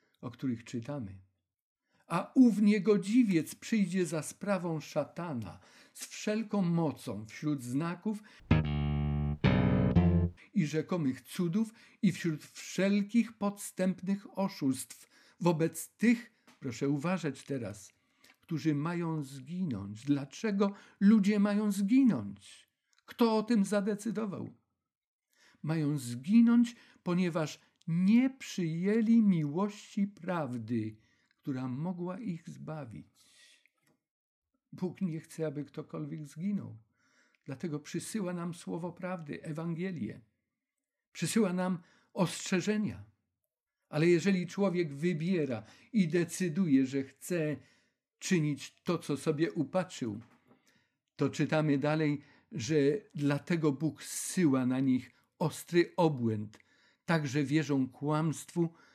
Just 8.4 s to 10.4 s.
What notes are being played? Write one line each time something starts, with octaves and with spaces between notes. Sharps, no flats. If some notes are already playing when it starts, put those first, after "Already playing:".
D#2 G#2
D2
B1 G2 C#3
F2 E3 F3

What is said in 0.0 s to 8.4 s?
o których czytamy. A ów niegodziwiec przyjdzie za sprawą szatana z wszelką mocą wśród znaków